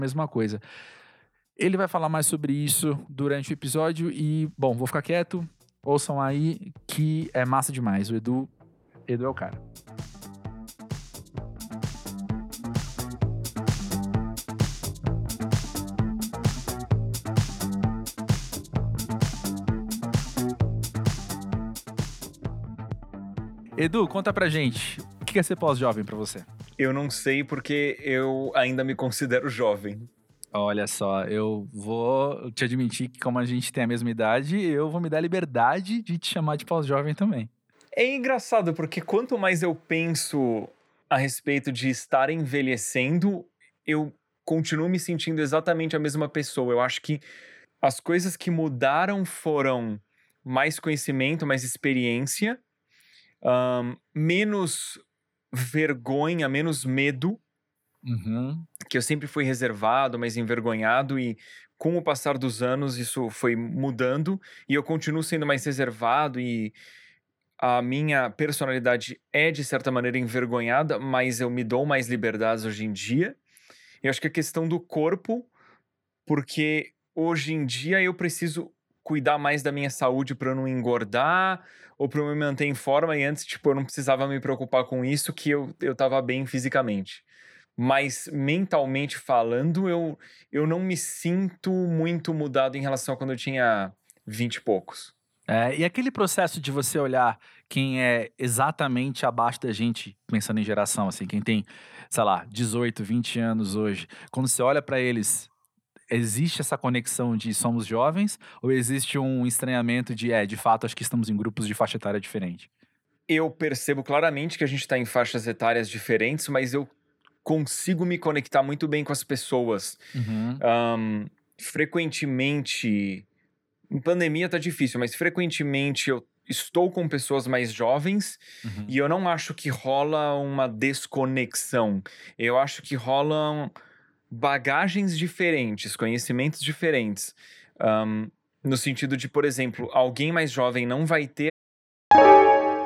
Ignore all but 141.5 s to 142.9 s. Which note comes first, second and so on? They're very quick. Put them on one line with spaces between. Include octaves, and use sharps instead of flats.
G#5 D#4 C#5 A4 G4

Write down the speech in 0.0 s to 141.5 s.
mesma coisa. Ele vai falar mais sobre isso durante o episódio e, bom, vou ficar quieto. Ouçam aí que é massa demais. O Edu, Edu é o cara. Edu, conta pra gente, o que é ser pós-jovem pra você? Eu não sei porque eu ainda me considero jovem. Olha só, eu vou te admitir que, como a gente tem a mesma idade, eu vou me dar a liberdade de te chamar de pós-jovem também. É engraçado, porque quanto mais eu penso a respeito de estar envelhecendo, eu continuo me sentindo exatamente a mesma pessoa. Eu acho que as coisas que mudaram foram mais conhecimento, mais experiência um, menos vergonha, menos medo. Uhum. Que eu sempre fui reservado, mas envergonhado, e com o passar dos anos isso foi mudando, e eu continuo sendo mais reservado, e a minha personalidade é de certa maneira envergonhada, mas eu me dou mais liberdades hoje em dia. Eu acho que a questão do corpo, porque hoje em dia eu preciso cuidar mais da minha saúde para eu não engordar ou para eu me manter em forma e antes tipo eu não precisava me preocupar com isso que eu eu estava bem fisicamente. Mas mentalmente falando eu eu não me sinto muito mudado em relação a quando eu tinha vinte e poucos. É, e aquele processo de você olhar quem é exatamente abaixo da gente, pensando em geração, assim, quem tem, sei lá, 18, 20 anos hoje, quando você olha para eles existe essa conexão de somos jovens ou existe um estranhamento de, é, de fato, acho que estamos em grupos de faixa etária diferente? Eu percebo claramente que a gente está em faixas etárias diferentes, mas eu consigo me conectar muito bem com as pessoas. Uhum. Um, frequentemente, em pandemia tá difícil, mas frequentemente eu estou com pessoas mais jovens uhum. e eu não acho que rola uma desconexão. Eu acho que rolam bagagens diferentes, conhecimentos diferentes. Um, No sentido de, por exemplo, alguém mais jovem não vai ter